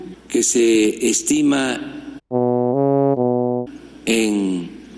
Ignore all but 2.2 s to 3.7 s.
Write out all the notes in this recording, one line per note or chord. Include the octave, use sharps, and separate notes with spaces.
B2
C#3
B2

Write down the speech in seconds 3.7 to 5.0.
en